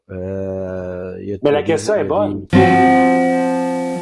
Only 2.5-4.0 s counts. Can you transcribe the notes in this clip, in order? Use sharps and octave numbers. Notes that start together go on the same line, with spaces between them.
F3 C4 F#4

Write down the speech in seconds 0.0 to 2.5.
Mais la question est bonne.